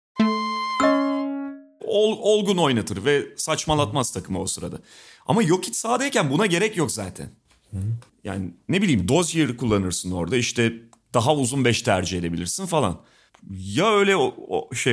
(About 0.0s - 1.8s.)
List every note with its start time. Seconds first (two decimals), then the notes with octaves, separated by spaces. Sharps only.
0.20 A3 C6
0.80 C#4 D#5 E6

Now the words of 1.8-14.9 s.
ol, olgun oynatır ve saçmalatmaz takımı o sırada. Ama yok hiç sahadayken buna gerek yok zaten. Yani ne bileyim Dozier kullanırsın orada işte daha uzun beş tercih edebilirsin falan. Ya öyle o, o şey